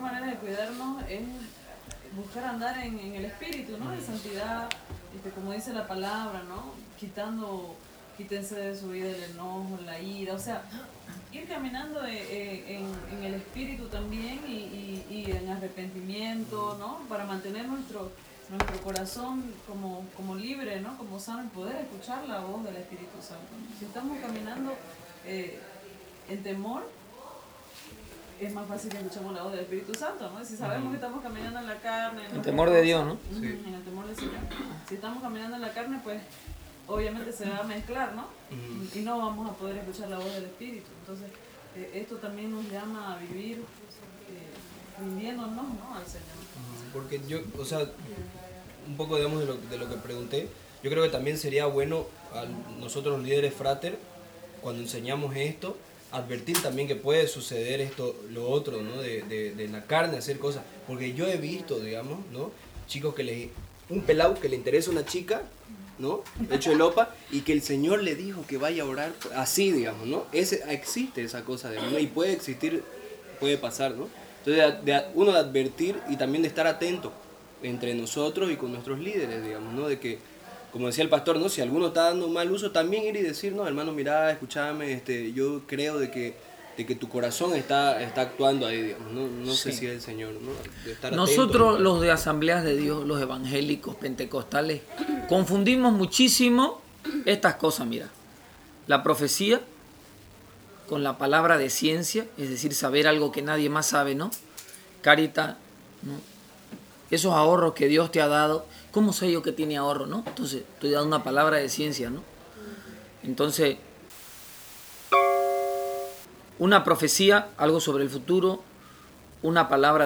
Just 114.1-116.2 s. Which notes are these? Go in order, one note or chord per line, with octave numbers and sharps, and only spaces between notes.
G4 C#5 F5 C#6 D6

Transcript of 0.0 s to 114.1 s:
manera de cuidarnos es buscar andar en, el espíritu, ¿no? En santidad, este, como dice la palabra, ¿no? Quitando, quítense de su vida el enojo, la ira, o sea, ir caminando eh, eh, en, el espíritu también y en arrepentimiento, ¿no? Para mantener nuestro, nuestro corazón como, como libre, ¿no? Como sano poder escuchar la voz del Espíritu Santo. Si estamos caminando eh, en temor, es más fácil que escuchemos la voz del Espíritu Santo, ¿no? Si sabemos que estamos caminando en la carne... en El temor de Dios, ¿no? Ujú, En el temor del Señor. Si estamos caminando en la carne, pues obviamente se va a mezclar, ¿no? Y no vamos a poder escuchar la voz del Espíritu. Entonces, eh, esto también nos llama a vivir eh, rindiéndonos, ¿no? Al Señor. Porque yo, o sea, un poco digamos de lo, de lo que pregunté, yo creo que también sería bueno a nosotros los líderes frater, cuando enseñamos esto, advertir también que puede suceder esto, lo otro, ¿no? De, de, de la carne, hacer cosas. Porque yo he visto, digamos, ¿no? Chicos que les... Un pelado que le interesa una chica, ¿no? Hecho el opa, y que el Señor le dijo que vaya a orar así, digamos, ¿no? Ese, existe esa cosa, digamos, ¿no? Y puede existir, puede pasar, ¿no? Entonces, de- de- uno de advertir y también de estar atento entre nosotros y con nuestros líderes, digamos, ¿no? De que, como decía el pastor, ¿no? Si alguno está dando mal uso, también ir y decir, no, hermano, mira, escúchame, este, yo creo de que, de que tu corazón está, está actuando ahí, digamos, ¿no? No sé si es el Señor, ¿no? De estar Nosotros, atento. los de Asambleas de Dios, los evangélicos, pentecostales, confundimos muchísimo estas cosas, mira. La profecía con la palabra de ciencia, es decir, saber algo que nadie más sabe, ¿no? Carita, ¿no? Esos ahorros que Dios te ha dado, ¿cómo sé yo que tiene ahorro, no? Entonces, estoy dando una palabra de ciencia, ¿no? Entonces,